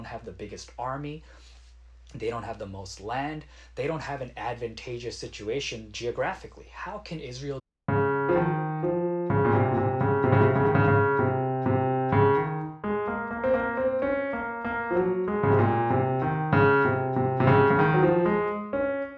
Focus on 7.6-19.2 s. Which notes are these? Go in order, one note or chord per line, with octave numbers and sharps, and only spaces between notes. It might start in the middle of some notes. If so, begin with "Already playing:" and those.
C#3
F3
D#3
F3
C#3
A#2
C3
A#2
C3
C#3
C3
C#3
C3
C#3
D#3
C#3
C#3
C3
C3
C#3
D#3
G#3
A#3
A#3
C4
A#3
C4
C#4
A#3
A#3
F3
F#3
G#3
C#3
C3
A#2
C3
D#3
C#3
C3
C3
C3
C#3
C#3
D#3
F#3
F3
G#3
C#4